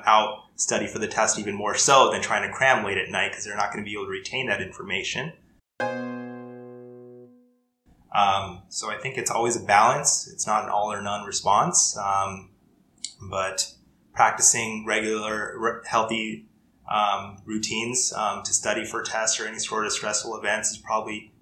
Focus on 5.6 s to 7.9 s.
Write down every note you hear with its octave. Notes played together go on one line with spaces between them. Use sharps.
B2 C5 G#5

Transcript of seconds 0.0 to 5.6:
out study for the test even more so than trying to cram late at night because they're not going to be able to retain that information.